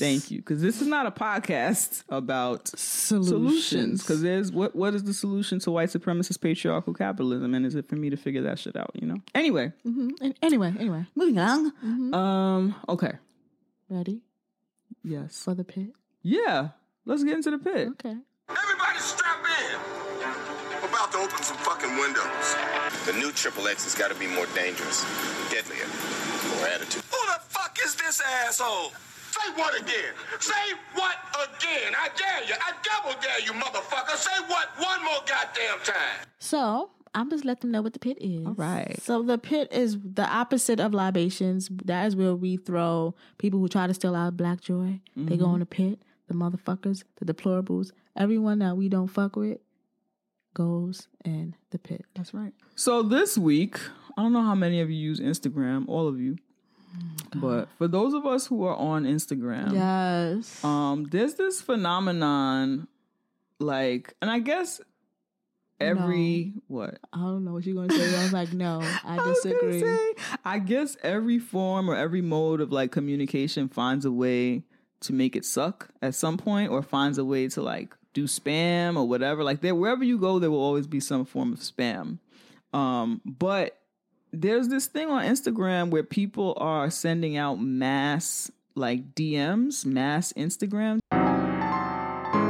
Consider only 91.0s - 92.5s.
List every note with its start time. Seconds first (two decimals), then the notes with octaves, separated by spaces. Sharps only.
91.11 E2 C3 F#3 C4 D#4 F#5
91.27 G#5
91.61 A5
91.72 C6
92.25 A5
92.33 A2 E3 G#3 C#4 C6